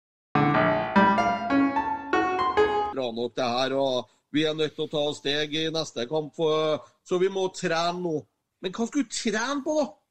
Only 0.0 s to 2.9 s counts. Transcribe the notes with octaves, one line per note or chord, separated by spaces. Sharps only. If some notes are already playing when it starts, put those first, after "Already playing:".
D3
A#1
G3
F5
C#4
A5
F#4
C6
G#4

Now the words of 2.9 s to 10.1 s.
bra nok, det her. og Vi er nødt til å ta steg i neste kamp, så vi må trene nå. Men hva skal du trene på, da?